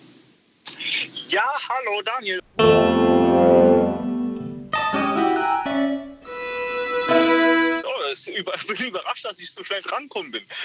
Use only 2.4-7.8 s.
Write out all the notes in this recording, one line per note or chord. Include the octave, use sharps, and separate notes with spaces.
F2 G3 A3 B3
D#5 A5
G#3 C#4 G4 D#5
E4 F#4 G4
G5 G#5 A#5 E6 F#6
C#4 D5 E5
B4 E6
B3 E4 E5